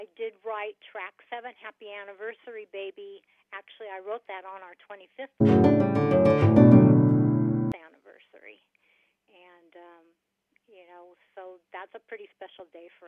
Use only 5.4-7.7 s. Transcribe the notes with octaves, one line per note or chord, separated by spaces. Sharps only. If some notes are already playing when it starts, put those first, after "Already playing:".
Already playing: A2 C#3
F#2
D4
G3
D3
F#2
D3
D2 A2
B2 D4
D3 F#3 G3